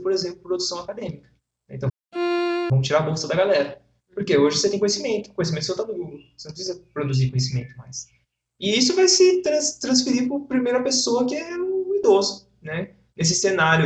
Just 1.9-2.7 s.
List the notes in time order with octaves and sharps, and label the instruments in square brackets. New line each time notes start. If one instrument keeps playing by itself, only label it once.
[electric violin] F4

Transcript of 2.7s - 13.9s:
vamos tirar a bolsa da galera. Porque hoje você tem conhecimento, conhecimento seu está no Google, você não precisa produzir conhecimento mais. E isso vai se trans, transferir para a primeira pessoa, que é o idoso, né? Nesse cenário